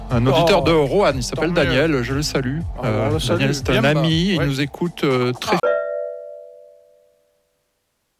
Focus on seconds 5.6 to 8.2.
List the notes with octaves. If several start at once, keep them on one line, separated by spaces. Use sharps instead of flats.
B4 D5 E5